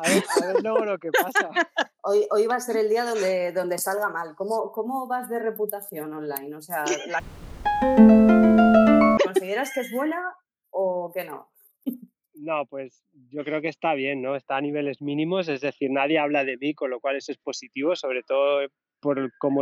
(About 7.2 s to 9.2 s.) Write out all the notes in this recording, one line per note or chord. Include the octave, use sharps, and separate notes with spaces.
G#5
C4
A3
E5
F4
E4
F5
E5
D4
C#6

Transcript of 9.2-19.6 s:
consideras que es buena o que no? No, pues yo creo que está bien, ¿no? Está a niveles mínimos, es decir, nadie habla de mí, con lo cual eso es positivo, sobre todo por cómo